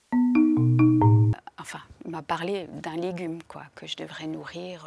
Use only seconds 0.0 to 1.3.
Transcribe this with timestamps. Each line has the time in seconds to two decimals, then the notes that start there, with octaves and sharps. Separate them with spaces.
0.12 B3
0.35 D#4
0.57 B2
0.79 D#4
1.02 A2